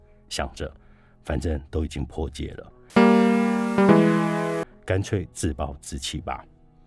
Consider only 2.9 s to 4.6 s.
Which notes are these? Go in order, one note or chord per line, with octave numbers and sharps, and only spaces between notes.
G3 A#3
G3
E3 G#3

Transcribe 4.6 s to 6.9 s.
干脆自暴自弃吧。